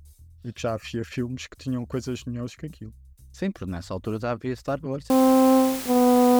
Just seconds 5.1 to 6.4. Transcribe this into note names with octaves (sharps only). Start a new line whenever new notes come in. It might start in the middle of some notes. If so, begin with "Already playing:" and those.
Already playing: C4
B3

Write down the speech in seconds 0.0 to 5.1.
Eu já havia filmes que tinham coisas melhores que aquilo. Sim, porque nessa altura já havia Star Wars.